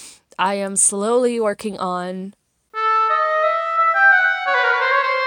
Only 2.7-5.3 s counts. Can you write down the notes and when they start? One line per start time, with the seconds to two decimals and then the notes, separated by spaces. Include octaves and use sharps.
2.75 A4
3.10 D#5
3.43 E5
3.78 E5
3.94 G5
4.12 F#5
4.47 C#5
4.55 B4
4.63 A#4
4.72 B4
4.80 C5
4.92 C#5
5.03 C5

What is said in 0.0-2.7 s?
I am slowly working on